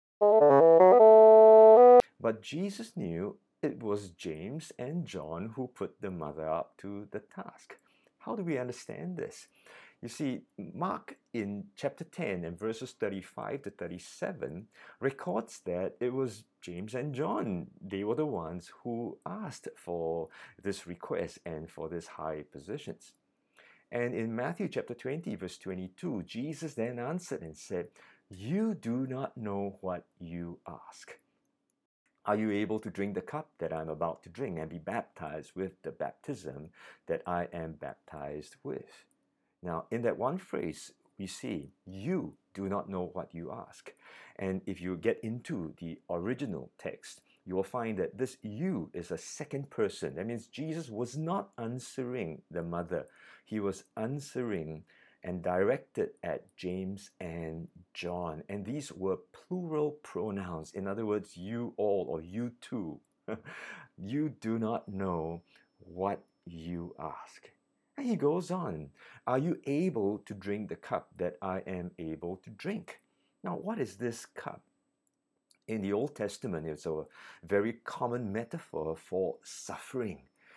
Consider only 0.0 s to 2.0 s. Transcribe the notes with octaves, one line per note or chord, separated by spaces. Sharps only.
G#3
A3
D3
C#3
E3
F#3
B3
A3
B3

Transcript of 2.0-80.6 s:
But Jesus knew it was James and John who put the mother up to the task. How do we understand this? You see, Mark in chapter 10 and verses 35 to 37 records that it was James and John. They were the ones who asked for this request and for these high positions. And in Matthew chapter 20, verse 22, Jesus then answered and said, You do not know what you ask. Are you able to drink the cup that I'm about to drink and be baptized with the baptism that I am baptized with? Now, in that one phrase, we see, You do not know what you ask. And if you get into the original text, you will find that this you is a second person. That means Jesus was not answering the mother, he was answering and directed at James and John. And these were plural pronouns. In other words, you all or you two. you do not know what you ask. And he goes on, Are you able to drink the cup that I am able to drink? Now, what is this cup? In the Old Testament, it's a very common metaphor for suffering